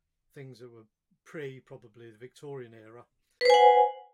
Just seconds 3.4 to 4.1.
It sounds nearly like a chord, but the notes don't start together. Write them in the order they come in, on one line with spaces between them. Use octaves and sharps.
B4 C5 G#5 F#5